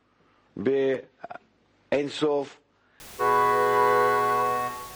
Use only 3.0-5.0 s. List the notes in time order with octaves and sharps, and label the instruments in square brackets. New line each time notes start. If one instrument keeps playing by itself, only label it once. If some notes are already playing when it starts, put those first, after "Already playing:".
[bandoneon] B2 F#4 [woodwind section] G#4 B4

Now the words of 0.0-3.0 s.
באין סוף,